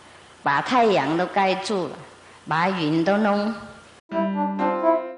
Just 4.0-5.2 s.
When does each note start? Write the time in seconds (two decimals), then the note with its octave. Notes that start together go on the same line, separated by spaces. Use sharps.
4.11 G3 E4
4.35 D4
4.58 C4 D4 F4
4.82 E4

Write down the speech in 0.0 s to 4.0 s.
把太阳都盖住了，把云都弄